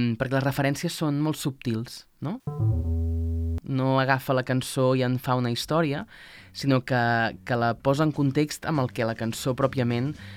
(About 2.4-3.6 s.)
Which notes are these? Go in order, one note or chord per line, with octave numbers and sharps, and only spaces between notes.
D3
A2
E2
E2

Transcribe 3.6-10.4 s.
No agafa la cançó i en fa una història, sinó que, que la posa en context amb el que la cançó pròpiament